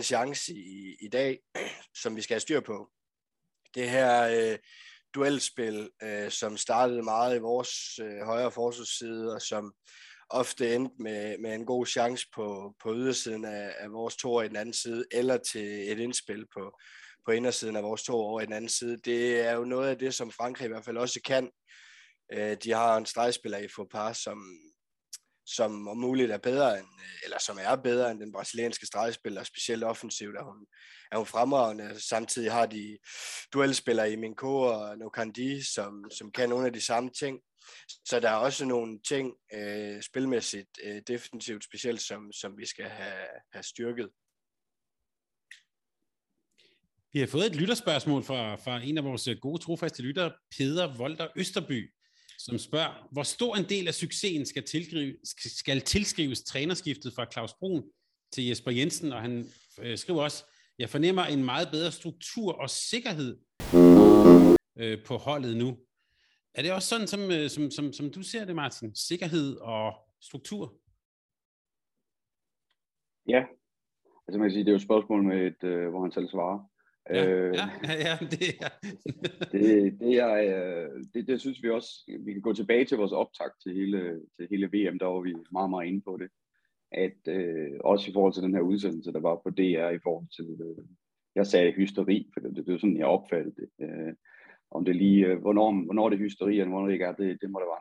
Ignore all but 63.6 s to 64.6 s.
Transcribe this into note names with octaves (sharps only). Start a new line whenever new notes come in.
F2
G#2
F2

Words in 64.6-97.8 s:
øh, på holdet nu. Er det også sådan, som, øh, som, som, som du ser det, Martin? Sikkerhed og struktur? Ja, altså man kan sige, det er jo et spørgsmål med et, øh, hvor han selv svarer. Ja, øh, ja, det er... det, det, er, øh, det, det synes vi også, vi kan gå tilbage til vores optag til hele, til hele VM, der var vi meget, meget inde på det. At øh, også i forhold til den her udsendelse, der var på DR i forhold til, øh, jeg sagde hysteri, for det, det, det er sådan, jeg opfattede det. Øh, om det lige, øh, hvornår, hvornår det er hysteri, og hvornår det ikke er, det, det må der være